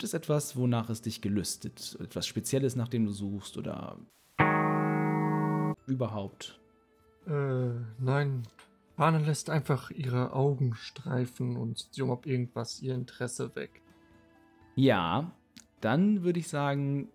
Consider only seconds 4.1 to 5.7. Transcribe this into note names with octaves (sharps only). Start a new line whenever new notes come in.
D#3 F#3 G#3